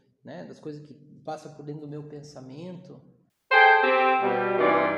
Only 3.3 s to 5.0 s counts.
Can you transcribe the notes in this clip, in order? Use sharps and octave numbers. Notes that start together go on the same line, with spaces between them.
G#4 A4 C5 G5
C4 G4
B2 G3
G2 C3 E3 D#4 F4 D5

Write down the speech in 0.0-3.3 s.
né, das coisas que passam por dentro do meu pensamento,